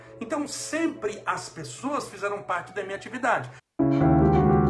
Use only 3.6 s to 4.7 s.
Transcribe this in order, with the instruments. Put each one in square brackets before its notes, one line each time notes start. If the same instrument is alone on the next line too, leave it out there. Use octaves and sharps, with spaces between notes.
[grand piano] C#3 E4
D#2 E4
C#2 G4
F#4
C#2
G4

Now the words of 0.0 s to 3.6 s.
Então, sempre as pessoas fizeram parte da minha atividade.